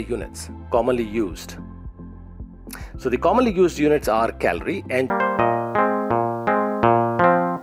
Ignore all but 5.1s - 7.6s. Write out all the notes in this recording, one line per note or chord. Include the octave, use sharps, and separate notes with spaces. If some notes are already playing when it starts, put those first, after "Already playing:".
Already playing: G3 A#3
C5
A#2 D#5
G#3 C4
A#2
G#3 C4
A#2
F3 C4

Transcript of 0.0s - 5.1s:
units commonly used. So the commonly used units are calorie and